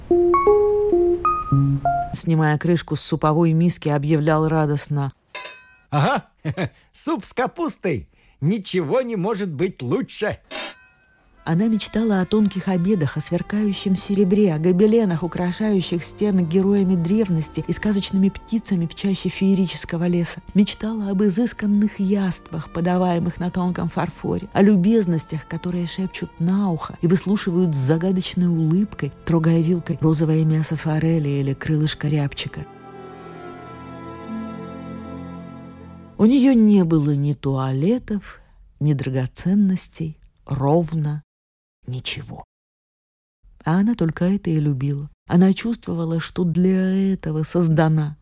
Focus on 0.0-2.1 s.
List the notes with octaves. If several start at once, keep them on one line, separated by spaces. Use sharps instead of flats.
F4
C#6
G#4
F4
D#6
C#3
F5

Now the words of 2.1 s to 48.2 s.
снимая крышку с суповой миски, объявлял радостно Ага, суп с капустой. Ничего не может быть лучше. Она мечтала о тонких обедах, о сверкающем серебре, о гобеленах, украшающих стены героями древности и сказочными птицами в чаще феерического леса. Мечтала об изысканных яствах, подаваемых на тонком фарфоре, о любезностях, которые шепчут на ухо и выслушивают с загадочной улыбкой, трогая вилкой розовое мясо форели или крылышко рябчика. У нее не было ни туалетов, ни драгоценностей, ровно ничего. А она только это и любила. Она чувствовала, что для этого создана.